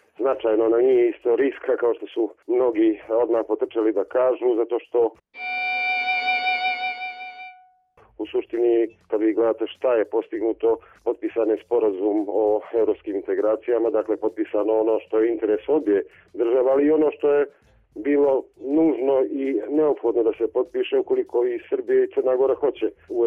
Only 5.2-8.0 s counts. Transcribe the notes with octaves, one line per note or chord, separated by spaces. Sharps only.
F#5 D7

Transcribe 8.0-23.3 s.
u suštini kad vi gledate šta je postignuto, potpisan je sporazum o evropskim integracijama, dakle potpisano ono što je interes obje država, ali i ono što je bilo nužno i neophodno da se potpiše ukoliko i Srbije i Crna Gora hoće u